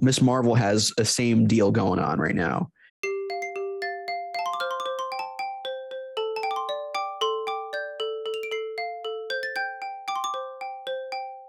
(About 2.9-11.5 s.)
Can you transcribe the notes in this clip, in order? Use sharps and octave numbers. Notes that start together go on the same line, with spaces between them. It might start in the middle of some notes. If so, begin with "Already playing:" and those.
G4 C7
F5
C7
G4
F5 A6
F5
F5 A5
C6
D6
C5 F6
C6
D6
C5
C6
G5
A5
G5
C5
C5
A4 A5
A5
G5
D6
C6
D5
G5 D6
A4 C6
G5 D6
D5 G6
A4
A4
F7
D7
A4 C7
F5
A4
C5 G6
A6
G5 G6
G5
G5 D6
C6
D6
C5
G5
C5
G5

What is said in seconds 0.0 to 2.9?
Miss Marvel has a same deal going on right now.